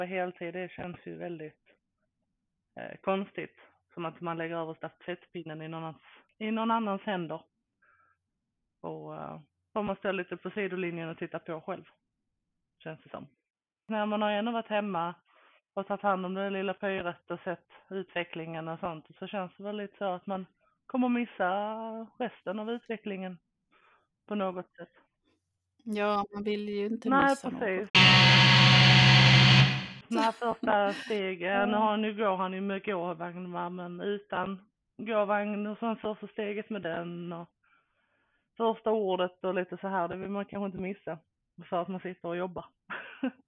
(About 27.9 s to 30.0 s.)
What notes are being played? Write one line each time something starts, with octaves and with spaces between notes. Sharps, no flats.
C2 F#3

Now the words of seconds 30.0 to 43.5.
något. när första stegen, nu, har, nu går han ju med gåvagn va, men utan gåvagn och sen första steget med den och första ordet och lite så här, det vill man kanske inte missa för att man sitter och jobbar.